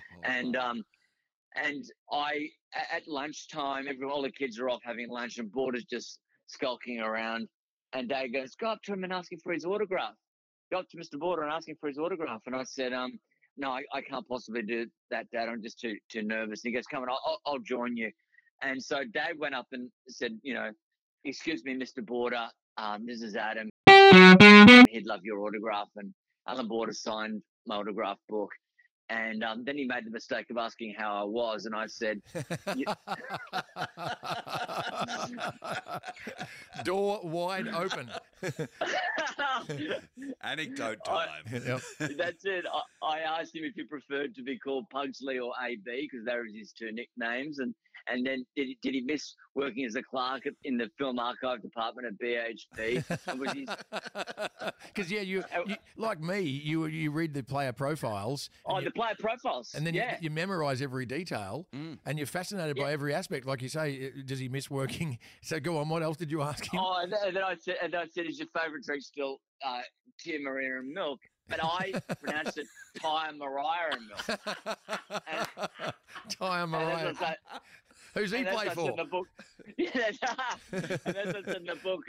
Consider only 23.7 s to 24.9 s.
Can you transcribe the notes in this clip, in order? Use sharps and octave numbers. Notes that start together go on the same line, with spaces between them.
G4
F#3
G#3
B3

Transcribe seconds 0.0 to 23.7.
and um, and I at lunchtime, every all the kids are off having lunch, and Border's just skulking around. And Dad goes, "Go up to him and ask him for his autograph. Go up to Mr. Border and ask him for his autograph." And I said, "Um, no, I, I can't possibly do that, Dad. I'm just too too nervous." And he goes, "Come on, I'll, I'll, I'll join you." And so Dad went up and said, "You know, excuse me, Mr. Border. Um, this is Adam.